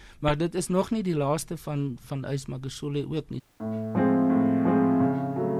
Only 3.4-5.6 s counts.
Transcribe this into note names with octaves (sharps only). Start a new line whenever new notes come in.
A2
F3 G#3 C4
A2
F3 G#3 C4
C#3
F#3 A3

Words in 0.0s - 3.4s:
Maar dit is nog nie die laaste van van Ys Magashule ook nie.